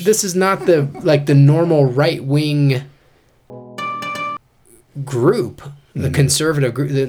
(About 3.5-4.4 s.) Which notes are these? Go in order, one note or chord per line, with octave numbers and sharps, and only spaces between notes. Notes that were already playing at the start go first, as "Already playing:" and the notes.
Already playing: B2 G#3
D5
D5
D5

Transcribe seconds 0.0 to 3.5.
This is not the like the normal right wing